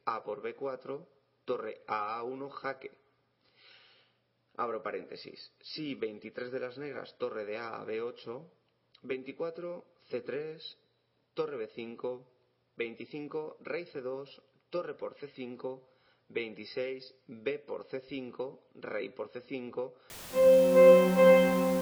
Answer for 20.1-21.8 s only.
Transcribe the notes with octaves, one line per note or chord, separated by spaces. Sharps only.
F#3 C4 C5
C5
C5